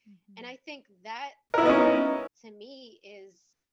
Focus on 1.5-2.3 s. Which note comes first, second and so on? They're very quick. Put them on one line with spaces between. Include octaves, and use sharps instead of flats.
A#4 E4 B3 D#4 C#4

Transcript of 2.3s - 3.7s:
to me is